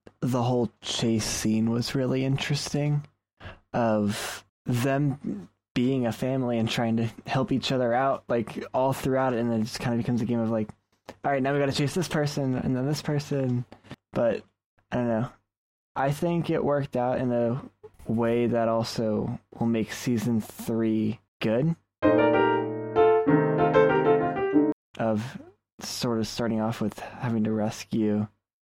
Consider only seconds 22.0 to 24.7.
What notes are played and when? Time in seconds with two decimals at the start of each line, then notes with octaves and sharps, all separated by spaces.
22.02 A#2 A3 D#4 C5 D#5
22.18 A#4 D5
22.33 G4 A#4
22.96 F4 A4
23.26 C3 D#3 A3 C4 D#4
23.58 F4 A4
23.74 A4 C5
23.89 G4 A#4
24.05 F4 A4
24.20 F4
24.36 G4
24.52 D3 A3 D#4